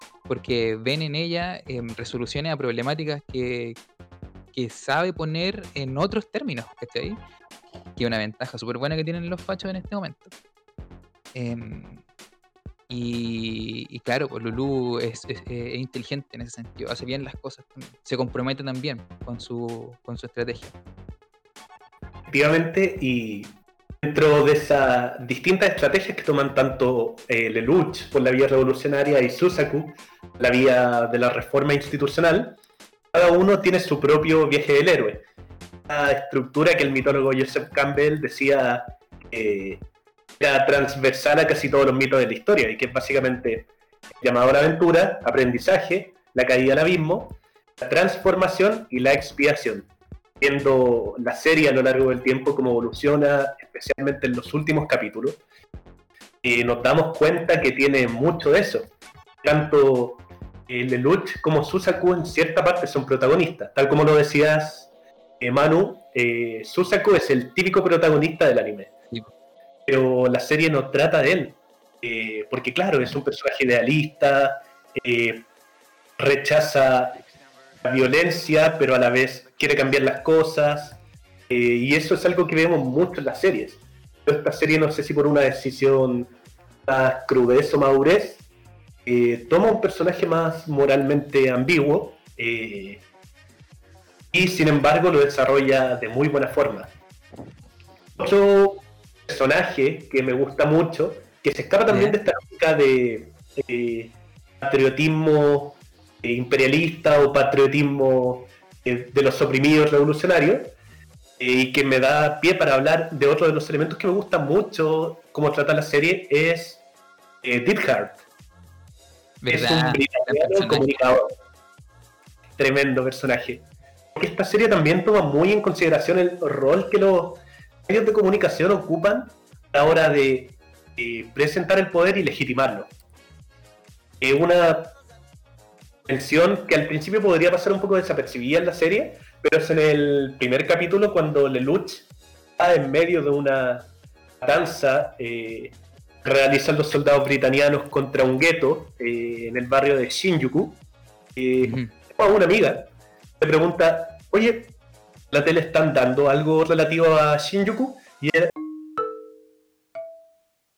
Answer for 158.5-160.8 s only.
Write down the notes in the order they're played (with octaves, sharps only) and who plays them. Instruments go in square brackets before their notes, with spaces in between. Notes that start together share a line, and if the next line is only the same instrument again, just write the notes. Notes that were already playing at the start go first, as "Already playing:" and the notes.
[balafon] D#4
[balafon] A4 B4 [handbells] E6
[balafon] E5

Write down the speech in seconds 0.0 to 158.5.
porque ven en ella em, resoluciones a problemáticas que, que sabe poner en otros términos, ¿cachai? Que es una ventaja súper buena que tienen los fachos en este momento. Em, y, claro, pues Lulu es, inteligente en ese sentido, hace bien las cosas, se compromete también con su, con su estrategia. Efectivamente, y dentro de esas distintas estrategias que toman tanto eh, Lelouch por la vía revolucionaria y Susaku, la vía de la reforma institucional, cada uno tiene su propio viaje del héroe. La estructura que el mitólogo Joseph Campbell decía eh, transversal a casi todos los mitos de la historia y que es básicamente llamado a la aventura, aprendizaje, la caída al abismo, la transformación y la expiación. Viendo la serie a lo largo del tiempo, cómo evoluciona, especialmente en los últimos capítulos, y nos damos cuenta que tiene mucho de eso. Tanto el eh, Lelouch como Susaku en cierta parte son protagonistas. Tal como lo decías, eh, Manu, eh, Susaku es el típico protagonista del anime pero la serie no trata de él. Eh, porque claro, es un personaje idealista, eh, rechaza la violencia, pero a la vez quiere cambiar las cosas. Eh, y eso es algo que vemos mucho en las series. esta serie, no sé si por una decisión más crudez o madurez, toma un personaje más moralmente ambiguo y sin embargo lo desarrolla de muy buena forma. Otro personaje que me gusta mucho, que se escapa también de esta lógica de patriotismo eh, imperialista o patriotismo eh, de los oprimidos revolucionarios, eh, y que me da pie para hablar de otro de los elementos que me gusta mucho, como trata la serie, es eh, Es un comunicador. Tremendo personaje. Porque esta serie también toma muy en consideración el rol que los medios de comunicación ocupan a la hora de presentar el poder y legitimarlo. Es una mención que al principio podría pasar un poco desapercibida en la serie, pero es en el primer capítulo cuando Lelouch está en medio de una danza eh, realizando soldados britanianos contra un gueto eh, en el barrio de Shinjuku. Eh, a una amiga le pregunta, oye, la tele están dando algo relativo a Shinjuku y,